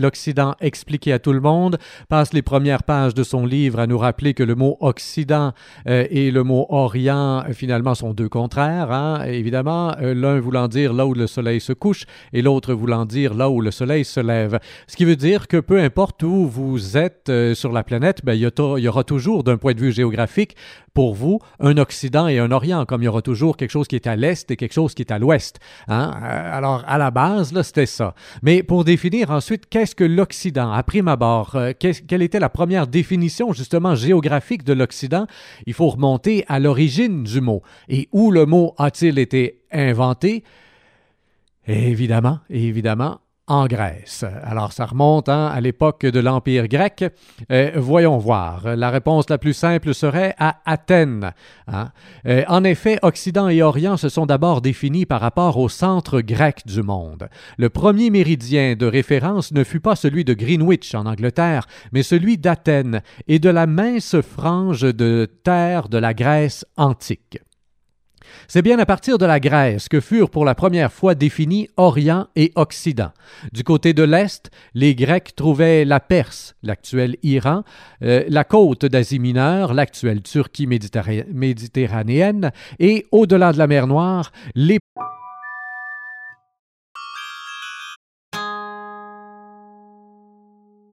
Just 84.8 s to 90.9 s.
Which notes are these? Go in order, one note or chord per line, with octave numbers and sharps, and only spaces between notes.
F#5 B5 D6
A6
C#6 D6 E6 F6
D#6 F6 G6 G#6 D7 G7
F6
F6 G#6 E7
E6 F#6 D#7 E7 F#7
G6 D#7 G7
G#3 G#4